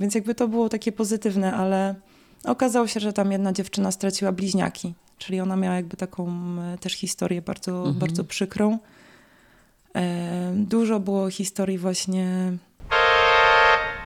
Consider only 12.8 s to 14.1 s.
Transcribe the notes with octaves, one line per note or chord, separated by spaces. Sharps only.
A4 A#4 C5 C#5 D#5 F5